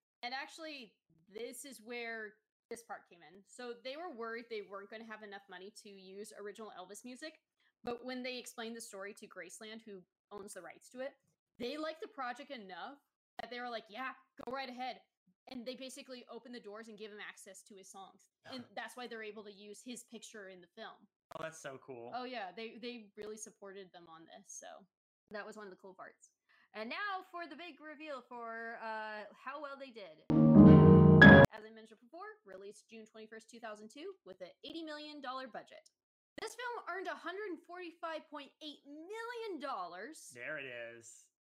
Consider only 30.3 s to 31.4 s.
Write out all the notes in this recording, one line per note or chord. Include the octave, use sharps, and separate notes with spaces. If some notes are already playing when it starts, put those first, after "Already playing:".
Already playing: D#3 A#3 C#4
F#2 D#3 G#3
C#3 G#3 C#4 G#6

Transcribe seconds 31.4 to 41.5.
As I mentioned before, released June twenty first, two thousand two, with an eighty million dollar budget. This film earned one hundred forty five point eight million dollars, There it is.